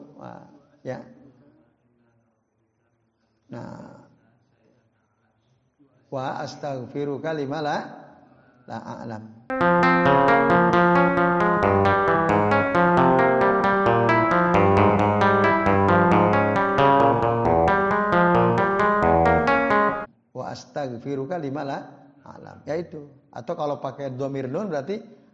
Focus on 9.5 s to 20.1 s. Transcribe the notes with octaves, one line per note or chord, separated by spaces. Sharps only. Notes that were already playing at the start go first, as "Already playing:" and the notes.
Already playing: C4
F3
C4
C#3
A#3
F3
F3
C#4
F3
G#3
G2
G3
E3
G#2
C#4
F3
C3
A#3
G3
G3
A#2
E4
F3
G2
G#2
G#2
G3
E4
G2
F3
G#2
C#4
G3
C#3
A#2
A#2
E2
G3
G#3
F3
A#2
G3
G#3
E2
A#3
C#4
G#3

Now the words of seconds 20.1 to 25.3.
wa astaghfiruka lima la alam. Ya itu. Atau kalau pakai domir nun berarti